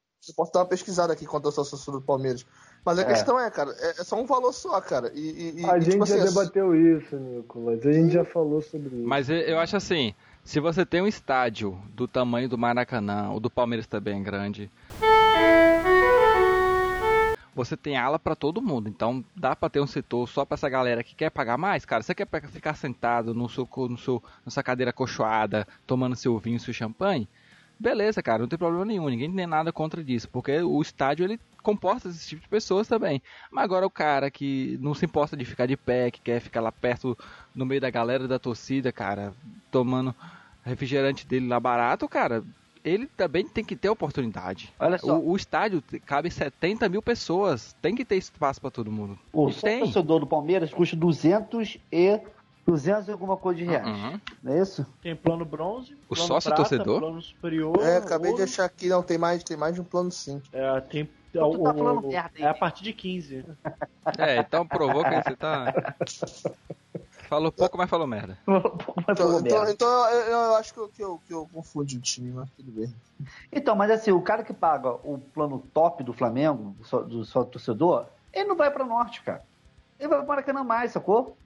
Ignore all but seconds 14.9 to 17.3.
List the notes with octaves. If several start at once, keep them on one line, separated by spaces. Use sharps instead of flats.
A4
E4
F#4
B4
A4
F#4
A4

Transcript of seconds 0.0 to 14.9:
Eu posso dar uma pesquisada aqui quanto eu sou sócio do Palmeiras. Mas a É. questão é, cara, é, é só um valor só, cara. E, e- A e, gente tipo já assim, debateu isso, Nicolas. A gente já falou sobre isso. Mas eu, acho assim, se você tem um estádio do tamanho do Maracanã, o do Palmeiras também é grande,